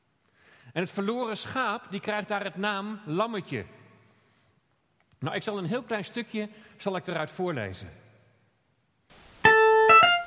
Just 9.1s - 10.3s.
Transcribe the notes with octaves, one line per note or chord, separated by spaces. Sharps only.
A4 A5
E5
F5